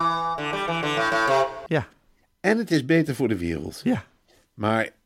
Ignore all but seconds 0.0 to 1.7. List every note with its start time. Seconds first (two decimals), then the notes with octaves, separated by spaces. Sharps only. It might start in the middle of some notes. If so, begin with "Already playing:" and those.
Already playing: E3
0.38 D3
0.53 G3
0.68 E3
0.83 D3
0.97 A2
1.12 A2
1.27 C3